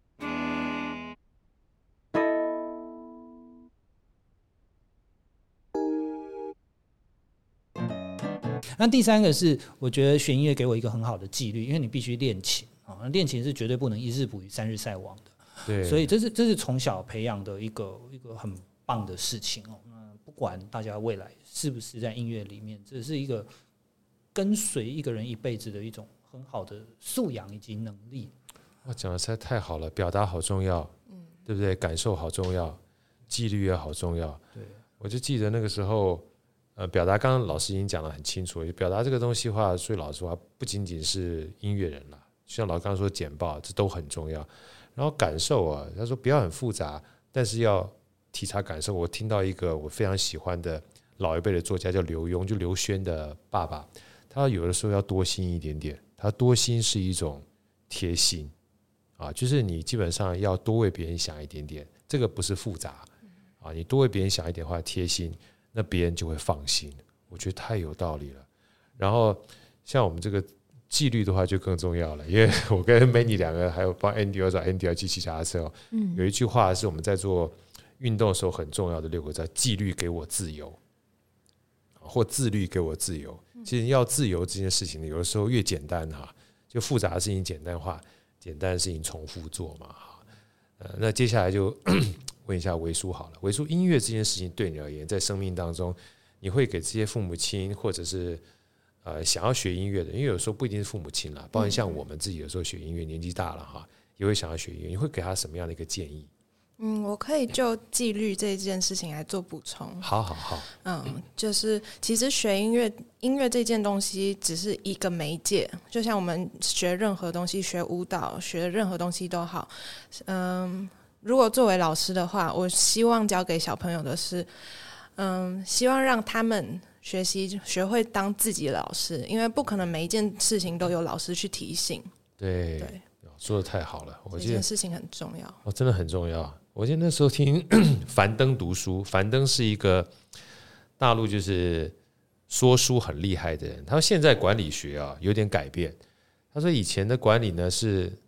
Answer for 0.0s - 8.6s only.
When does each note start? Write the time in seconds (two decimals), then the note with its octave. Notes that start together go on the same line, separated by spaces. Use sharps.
0.20 E2 G#3 B3 D4
2.14 B3 E4 A4 D#5
5.74 D#4 G4 A#4 G#5
7.76 A#2 F3 C5
7.88 F#2 D#5
8.21 D#3 G3 B3 D4 D#4
8.43 F#2 B2 D3 B3 D#4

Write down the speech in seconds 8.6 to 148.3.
那第三个是，我觉得学音乐给我一个很好的纪律，因为你必须练琴啊，练琴是绝对不能一日捕鱼三日晒网的。对，所以这是这是从小培养的一个一个很棒的事情哦。管大家未来。是不是在音乐里面，这是一个跟随一个人一辈子的一种很好的素养以及能力。哇，讲的实在太好了，表达好重要，嗯，对不对？感受好重要，纪律也好重要。对，我就记得那个时候，呃，表达刚刚老师已经讲得很清楚，表达这个东西的话，说老实话，不仅仅是音乐人了，就像老刚刚说简报，这都很重要。然后感受啊，他说不要很复杂，但是要体察感受。我听到一个我非常喜欢的。老一辈的作家叫刘墉，就刘轩的爸爸。他有的时候要多心一点点，他多心是一种贴心啊，就是你基本上要多为别人想一点点，这个不是复杂啊，你多为别人想一点的话，贴心，那别人就会放心。我觉得太有道理了。然后像我们这个 纪律的话，就更重要了，因为我跟 Manny 两个还有帮 Andy 要找 Andy 要骑骑脚踏车，嗯，有一句话是我们在做 运动的时候很重要的六个字：纪律给我自由。或自律给我自由，其实要自由这件事情呢，有的时候越简单哈，就复杂的事情简单化，简单的事情重复做嘛哈。呃，那接下来就问一下维叔好了，维叔音乐这件事情对你而言，在生命当中，你会给这些父母亲或者是呃想要学音乐的，因为有时候不一定是父母亲啦，包括像我们自己有时候学音乐年纪大了哈，也会想要学音乐，你会给他什么样的一个建议？嗯，我可以就纪律这件事情来做补充。好好好。嗯，就是其实学音乐，音乐这件东西只是一个媒介，就像我们学任何东西，学舞蹈，学任何东西都好。嗯，如果作为老师的话，我希望教给小朋友的是，嗯，希望让他们学习学会当自己的老师，因为不可能每一件事情都有老师去提醒。对对，说的太好了，我觉得这件事情很重要。哦，真的很重要。我记得那时候听樊登读书，樊登是一个大陆就是说书很厉害的人。他说现在管理学啊有点改变。他说以前的管理呢是